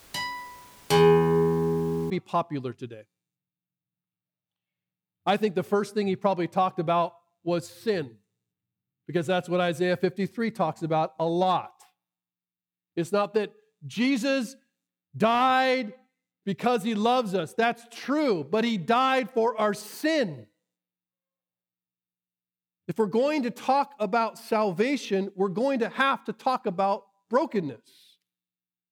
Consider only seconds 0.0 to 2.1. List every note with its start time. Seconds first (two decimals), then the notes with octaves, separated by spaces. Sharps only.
0.14 B5
0.90 E2